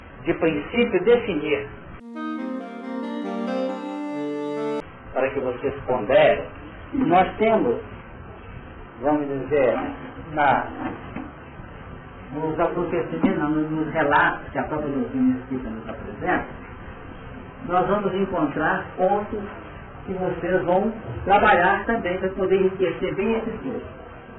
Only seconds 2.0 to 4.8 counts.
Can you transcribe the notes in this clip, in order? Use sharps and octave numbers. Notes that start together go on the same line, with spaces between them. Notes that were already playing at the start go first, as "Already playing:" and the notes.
Already playing: A#3
D#4
G3 C4
A#3
A#3 C4
D4
G3 A#3
C4
G3 D4
D3
A3